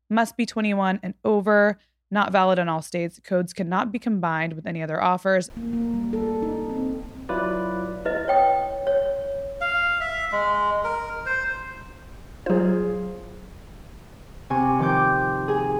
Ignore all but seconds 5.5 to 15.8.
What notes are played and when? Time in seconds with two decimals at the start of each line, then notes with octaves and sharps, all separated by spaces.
5.57 A#3
5.73 A#3
5.94 G3
6.13 A4
6.42 D#4
6.69 C4
7.29 F#3 E4 F4 B4 D5
8.05 E4 B4 D#5
8.28 C#5 G5 D#6
8.87 C#5
9.61 F5
10.01 E5
10.32 G#3
10.84 A#4
11.26 C5
12.46 F#3 F4 G#4 C5
14.50 C3 G#5 C#6
14.79 D#3 F3 C5 G5 D6 G6
15.48 G#4 G#5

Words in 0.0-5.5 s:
Must be 21 and over. Not valid in all states. Codes cannot be combined with any other offers.